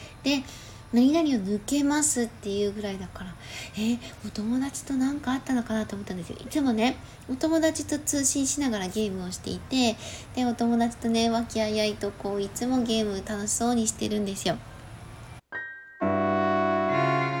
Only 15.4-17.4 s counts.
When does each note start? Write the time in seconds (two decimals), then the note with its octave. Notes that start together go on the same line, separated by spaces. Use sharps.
15.52 G6 A#6
16.02 G2 E4 F#4
16.89 C#3 F4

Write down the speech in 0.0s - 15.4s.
で何々を抜けますっていうぐらいだから、えー、お友達と何かあったのかなと思ったんですよ。いつもね、お友達と通信しながらゲームをしていて、で、お友達とね、和気あいあいとこう、いつもゲーム楽しそうにしてるんですよ。